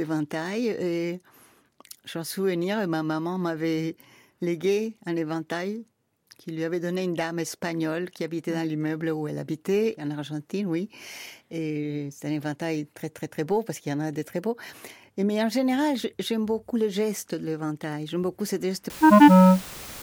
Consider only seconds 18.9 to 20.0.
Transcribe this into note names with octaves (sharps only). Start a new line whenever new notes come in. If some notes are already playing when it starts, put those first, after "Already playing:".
D#4
G#3
D4
F#3